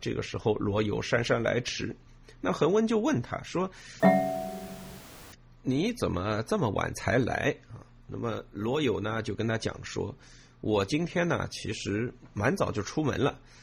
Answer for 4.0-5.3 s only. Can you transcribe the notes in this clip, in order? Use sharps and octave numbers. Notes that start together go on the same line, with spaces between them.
C#3 F#3 G3 E5 F#5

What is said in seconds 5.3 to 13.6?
：“你怎么这么晚才来啊？”那么罗友呢就跟他讲说，我今天呢其实蛮早就出门了，